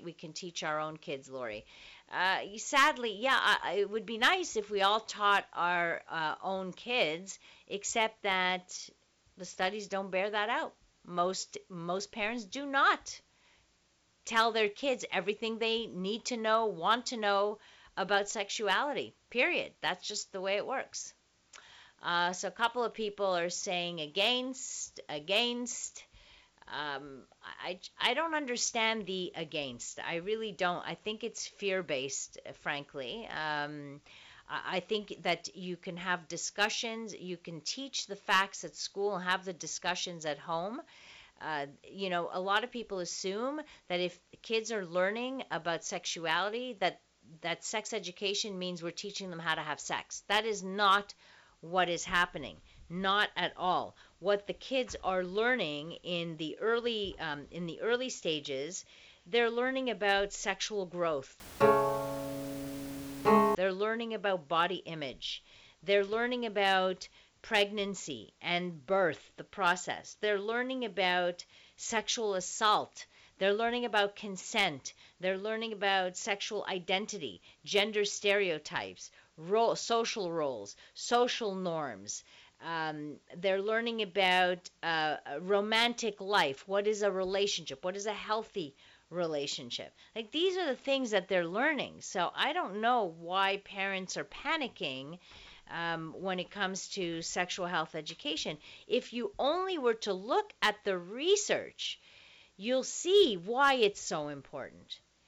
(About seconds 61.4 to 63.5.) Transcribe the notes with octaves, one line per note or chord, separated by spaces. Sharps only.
C#3 A3
G#3 A3 D#5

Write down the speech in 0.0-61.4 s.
We can teach our own kids, Laurie. Uh, sadly, yeah, it would be nice if we all taught our uh, own kids, except that the studies don't bear that out. Most most parents do not tell their kids everything they need to know, want to know about sexuality. Period. That's just the way it works. Uh, so a couple of people are saying against, against. Um, I, I don't understand the against. I really don't. I think it's fear based, frankly. Um, I think that you can have discussions, you can teach the facts at school, have the discussions at home. Uh, you know, a lot of people assume that if kids are learning about sexuality, that that sex education means we're teaching them how to have sex. That is not what is happening. Not at all. What the kids are learning in the early um, in the early stages, they're learning about sexual growth.